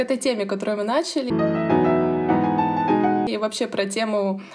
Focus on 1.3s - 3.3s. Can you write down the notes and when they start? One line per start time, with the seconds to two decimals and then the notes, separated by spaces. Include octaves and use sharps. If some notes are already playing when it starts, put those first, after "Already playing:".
Already playing: F#2 E3 A3
1.39 D#5
1.55 E5
1.69 E2 B2 F#3 B3 D#4 G#5
1.84 E5
2.29 G#2 E3 B3 D#4 F#5
2.44 G#5
2.58 A5
2.77 A5
2.88 B2 G#3 D#4 G#5
3.04 F#5